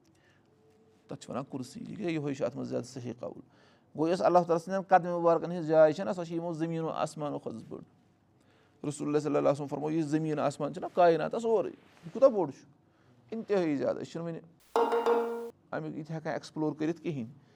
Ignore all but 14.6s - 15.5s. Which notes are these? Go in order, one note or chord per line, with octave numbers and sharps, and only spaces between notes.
A#3
A#3
A#3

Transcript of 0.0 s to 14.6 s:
تَتھ چھِ وَنان کُرسی یِہوے چھُ اَتھ منٛز زیادٕ صحیح قبُل گوٚو یۄس اللہ تعالیٰ سٕنٛدٮ۪ن قدمہِ مُبارکَن ہِنٛز جاے چھےٚ سۄ چھِ یِمو زٔمیٖنو آسمانو کھۄتہٕ بٔڑ رسول اللہ صلی اللہ سُنٛد فرمو یُس زٔمیٖن آسمان چھُنہ کایناتَس سورُے یہِ کوٗتاہ بوٚڑ چھُ اِنتِہٲیی زیادٕ أسۍ چھِنہٕ وٕنہِ